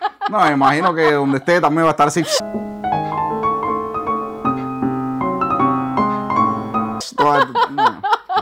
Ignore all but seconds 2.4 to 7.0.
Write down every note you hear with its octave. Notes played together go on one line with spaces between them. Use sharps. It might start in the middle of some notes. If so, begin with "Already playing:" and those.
Already playing: G#3 E5
G#3
F#5
D#3 G#5
C6
A5
A3
C#6
C6
A3 C#6
D#6
A3 C#6
C3 D#6
C3
F#3 C6
E6
D#6
C3 C#6
G#3 C6
C6
A2 C#6
A2 D#6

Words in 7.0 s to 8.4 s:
toda- no,